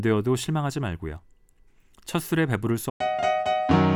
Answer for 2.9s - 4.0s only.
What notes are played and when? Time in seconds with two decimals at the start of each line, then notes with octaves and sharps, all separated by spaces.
3.00 D#5 F#5
3.19 F5
3.23 D#5 F#5
3.46 D#5 F#5
3.69 F#2 D#3 F#3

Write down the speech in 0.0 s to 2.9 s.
되어도 실망하지 말고요. 첫 술에 배부를 수